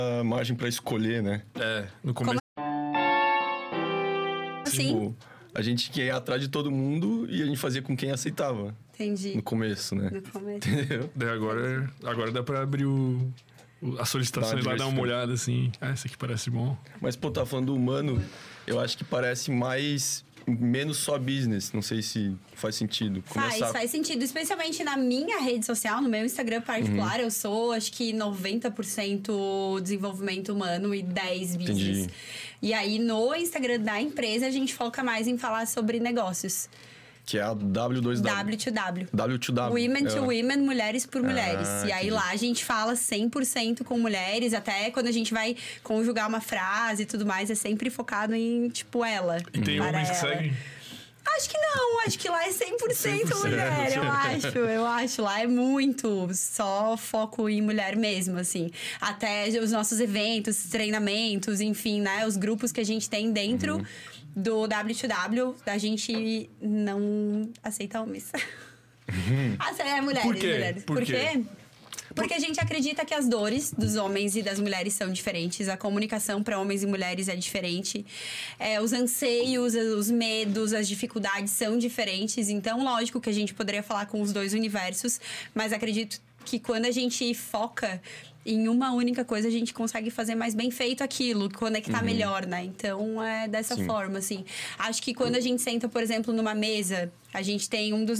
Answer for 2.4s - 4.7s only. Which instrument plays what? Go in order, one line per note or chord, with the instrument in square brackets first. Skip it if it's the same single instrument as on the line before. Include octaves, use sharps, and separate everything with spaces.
[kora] D3 [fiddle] A5
[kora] C#4 F4 [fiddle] C#5 [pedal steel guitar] A5
[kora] C4
[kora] E3 G3 C4 [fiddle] G4